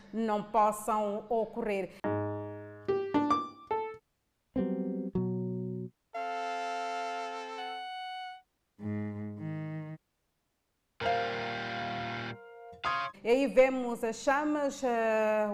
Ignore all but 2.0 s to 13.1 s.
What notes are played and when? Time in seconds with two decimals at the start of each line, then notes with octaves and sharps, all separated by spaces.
2.04 G#2
2.88 G4
3.14 D4
3.30 D6
3.71 A4
4.56 F#3 G3 B3 C4
5.15 B2 F#3
6.15 C4 A4 F5
7.58 F#5
8.80 G#2
9.38 D#3
11.01 A#2 G3 A#4 C5 F5
12.85 C#5 F5 C6 D#6 G#6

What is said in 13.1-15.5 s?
E aí vemos as chamas, eh,